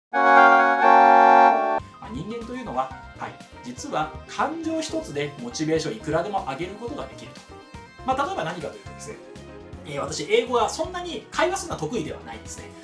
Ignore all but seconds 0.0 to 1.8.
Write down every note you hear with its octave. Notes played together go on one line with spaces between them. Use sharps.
A#3 C#4 F#4 F#5 G#5
G#5
F5 G5
G5
F#5 G#5
A#3 C#4 F#4 G5 A5
A3 D4 F#4